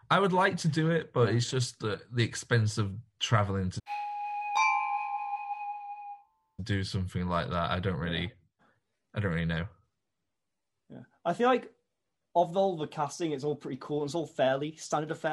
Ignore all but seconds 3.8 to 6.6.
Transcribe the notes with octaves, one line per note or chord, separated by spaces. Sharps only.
G#5
A5 C6 D7